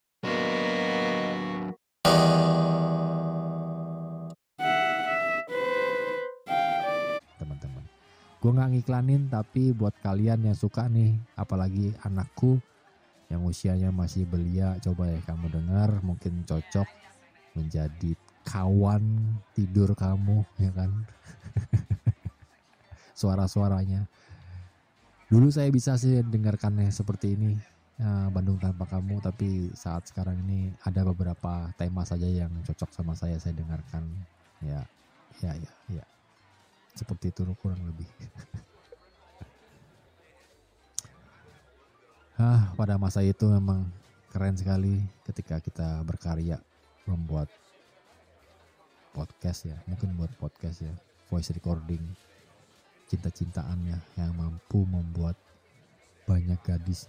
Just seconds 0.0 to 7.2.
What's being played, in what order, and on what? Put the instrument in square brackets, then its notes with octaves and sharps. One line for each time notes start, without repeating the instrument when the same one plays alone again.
[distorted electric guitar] F#3 D4 [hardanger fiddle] A#3 B3 [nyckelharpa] F#4 [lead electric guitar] D#5 C6
[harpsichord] E2 D#3 G3
[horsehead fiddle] E5 F#5
E5
B4 C5
F5 G5
D5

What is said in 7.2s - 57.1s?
teman-teman gue nggak ngiklanin tapi buat kalian yang suka nih apalagi anakku yang usianya masih belia coba ya kamu dengar mungkin cocok menjadi kawan tidur kamu ya kan? Suara-suaranya. Dulu saya bisa sih dengarkannya seperti ini eh, Bandung tanpa kamu tapi saat sekarang ini ada beberapa tema saja yang cocok sama saya saya dengarkan. Ya ya ya ya seperti itu kurang lebih. Ah pada masa itu memang keren sekali ketika kita berkarya membuat podcast ya. Mungkin buat podcast ya. Voice recording. Cinta-cintaannya yang mampu membuat banyak gadis